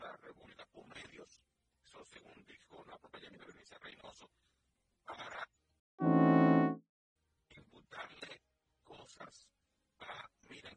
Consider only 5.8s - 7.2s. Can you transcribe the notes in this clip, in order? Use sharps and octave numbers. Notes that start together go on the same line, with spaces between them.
E3 A3 C4 C#4 D#4 F#4